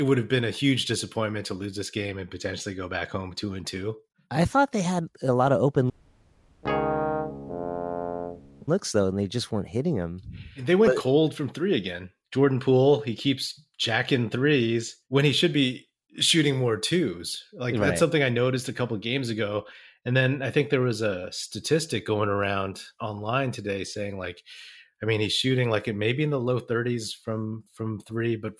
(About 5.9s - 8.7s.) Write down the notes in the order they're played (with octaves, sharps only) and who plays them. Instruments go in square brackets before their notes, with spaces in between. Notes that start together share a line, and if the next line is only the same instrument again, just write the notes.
[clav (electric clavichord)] C#2 G#4 C#5 [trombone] D#3
[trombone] F2